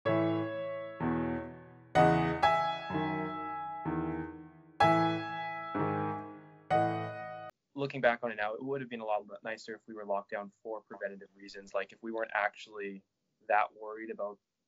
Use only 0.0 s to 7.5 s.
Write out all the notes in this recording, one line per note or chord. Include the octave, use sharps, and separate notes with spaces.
A2 E3 C#5 E5
E2 B2
E2 C#3 E3 D#5 F#5
E5 G#5
F#2 D#3
E2 D#3
A2 E3 E5 G#5
G#2 D#3
A2 E3 D#5 F#5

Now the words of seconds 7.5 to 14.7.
looking back on it now, it would have been a lot nicer if we were locked down for preventative reasons. Like if we weren't actually that worried about